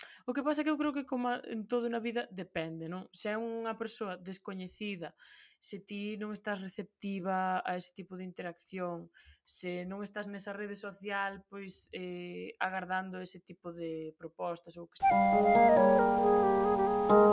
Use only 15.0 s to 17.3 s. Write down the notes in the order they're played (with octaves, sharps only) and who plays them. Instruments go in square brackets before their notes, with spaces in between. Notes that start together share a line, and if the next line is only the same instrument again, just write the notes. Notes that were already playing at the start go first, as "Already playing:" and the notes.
[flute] G5
[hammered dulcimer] G3 [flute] F5
[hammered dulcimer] G#3
[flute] F5
[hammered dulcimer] A#3
[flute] D#5
[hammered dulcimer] G3 [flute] C#5
[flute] A#4
G#4
G4
G#4
G4
G#4
[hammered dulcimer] G#3 [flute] A#4